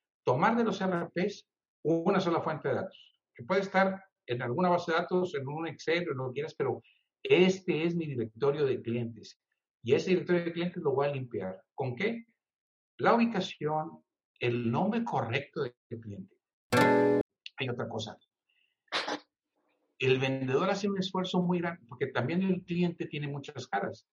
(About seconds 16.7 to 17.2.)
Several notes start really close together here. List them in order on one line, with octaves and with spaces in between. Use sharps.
B2 D4 G#3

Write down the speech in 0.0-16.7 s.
tomar de los RPs una sola fuente de datos, que puede estar en alguna base de datos, en un Excel, o lo que quieras, pero este es mi directorio de clientes. Y ese directorio de clientes lo voy a limpiar. ¿Con qué? La ubicación, el nombre correcto del cliente.